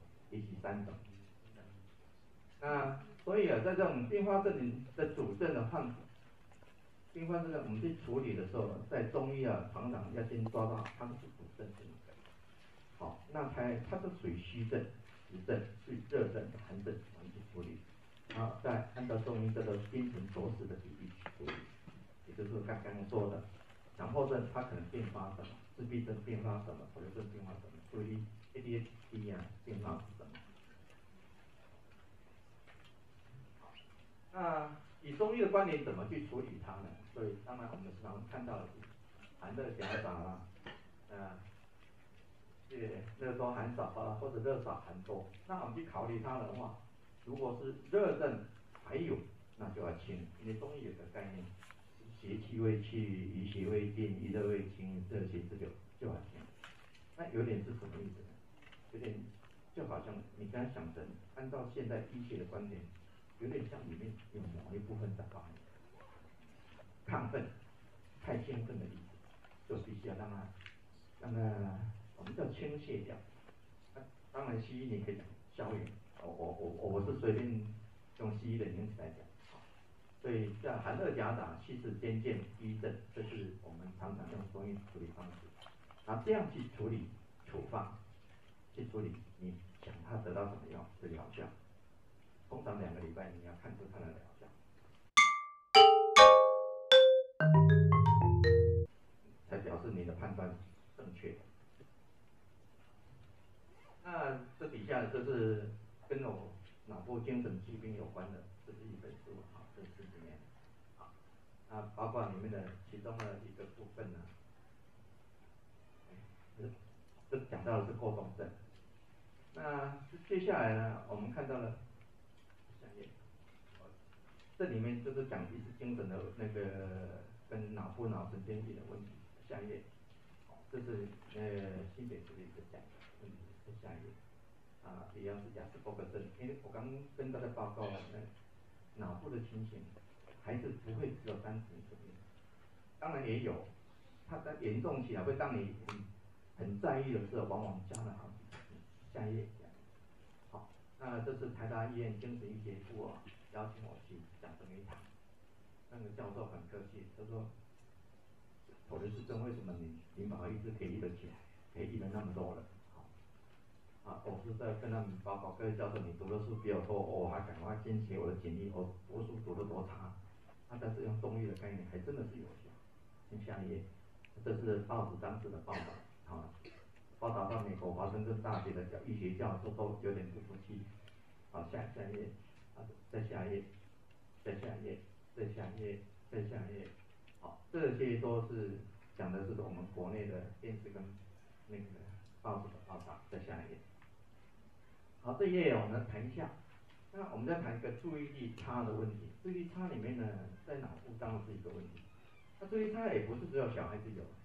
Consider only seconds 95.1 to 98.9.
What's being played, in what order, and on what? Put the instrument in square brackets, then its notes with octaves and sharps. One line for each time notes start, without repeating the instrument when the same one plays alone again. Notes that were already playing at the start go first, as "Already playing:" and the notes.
[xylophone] D6 C7 C#7
G#4 A4 G5
C5 D#5 G#5 C#6 D6 C#7
C5
[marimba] D#3
G2
G#4
A2
A#5
F2
A#4